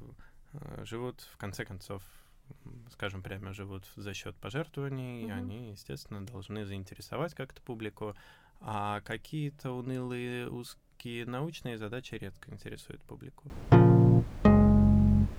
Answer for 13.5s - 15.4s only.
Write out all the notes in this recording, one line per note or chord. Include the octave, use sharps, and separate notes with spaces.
A#2 C#3 F3
F#1 G#3